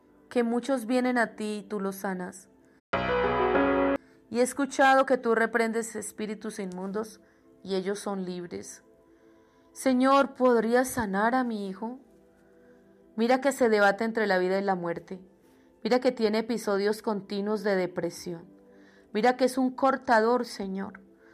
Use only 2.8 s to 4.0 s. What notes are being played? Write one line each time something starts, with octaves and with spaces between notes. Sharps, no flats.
B1
B4
B2 B3 G#4
F#4
B1 C#4